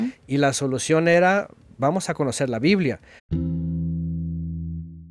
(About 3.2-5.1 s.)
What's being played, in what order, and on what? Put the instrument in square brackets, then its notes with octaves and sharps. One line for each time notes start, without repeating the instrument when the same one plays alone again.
[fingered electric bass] E2 E3 A3 C4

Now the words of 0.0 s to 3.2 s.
Y la solución era, vamos a conocer la Biblia,